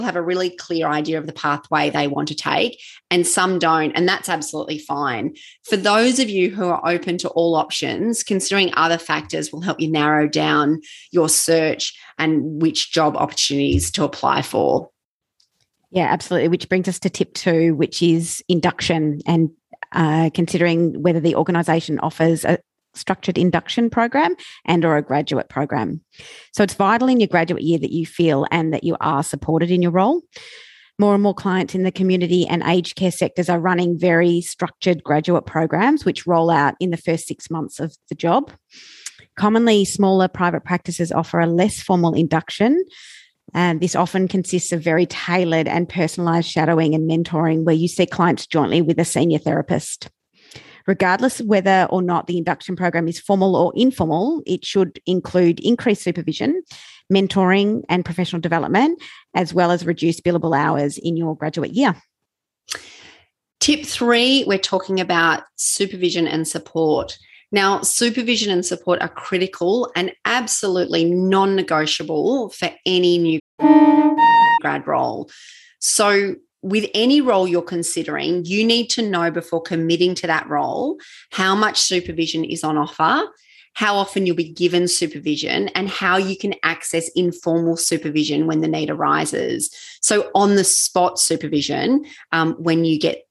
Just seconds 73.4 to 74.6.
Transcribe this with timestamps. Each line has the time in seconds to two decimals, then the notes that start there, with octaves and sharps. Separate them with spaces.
73.62 D4 D#4
74.19 A#5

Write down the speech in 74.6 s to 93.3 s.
grad role. So, with any role you're considering, you need to know before committing to that role how much supervision is on offer, how often you'll be given supervision, and how you can access informal supervision when the need arises. So, on the spot supervision um, when you get